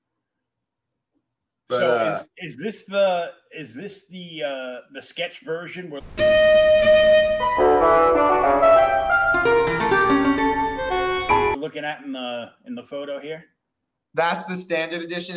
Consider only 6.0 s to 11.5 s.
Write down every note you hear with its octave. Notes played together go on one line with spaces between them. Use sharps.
D#5
D#5
B5
D2
E3
D4
F#4
C#3
E5
G5
F6
F4
A#4
E3
A3
G4
C#4
C#4
A4
C5
F#4
G#4 A5 B5 D7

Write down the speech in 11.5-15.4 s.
looking at in the in the photo here? That's the standard edition.